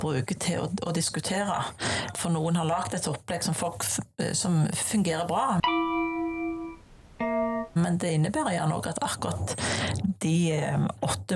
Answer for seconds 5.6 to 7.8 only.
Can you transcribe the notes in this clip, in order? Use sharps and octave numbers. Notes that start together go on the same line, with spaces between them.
E4 F5 B5 D6
A#3 E5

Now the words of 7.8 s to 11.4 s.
men det innebærer gjerne òg at akkurat de eh, åtte